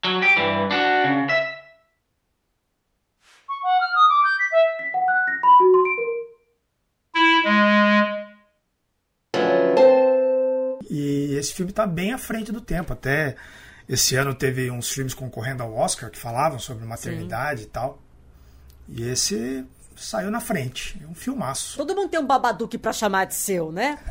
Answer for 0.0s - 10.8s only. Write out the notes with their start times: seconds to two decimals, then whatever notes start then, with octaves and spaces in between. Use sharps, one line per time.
0.04 F#3
0.22 G4
0.36 G2 E3
0.71 D4 F#4
1.04 C#3
1.29 E5
3.49 C#6
3.63 F#5
3.81 F6
3.95 D#6
4.09 D6
4.24 G6
4.39 B6
4.52 E5
4.79 B6
4.94 F#5
5.08 F#6
5.27 A#6
5.43 B5
5.60 F#4
5.74 C6
5.85 D7
5.98 A#4
7.14 E4
7.45 G#3
9.34 D3 F3 F#3 A3 B3 C#4
9.77 C4 C5 A5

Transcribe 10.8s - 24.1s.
E esse filme tá bem à frente do tempo. Até esse ano teve uns filmes concorrendo ao Oscar que falavam sobre maternidade Sim. e tal. E esse saiu na frente. É um filmaço. Todo mundo tem um babaduque para chamar de seu, né?